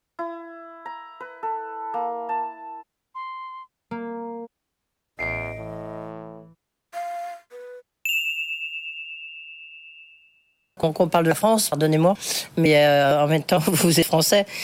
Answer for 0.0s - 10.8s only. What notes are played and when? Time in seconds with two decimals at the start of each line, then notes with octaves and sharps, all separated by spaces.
0.19 E4
0.86 A#5
1.20 B4
1.43 A4
1.94 A#3
2.29 A5
3.15 C6
3.91 A#3
5.19 A1 E2 D#5 C7 D7
5.57 A2 E3
6.94 F5
7.51 B4
8.05 E7 F7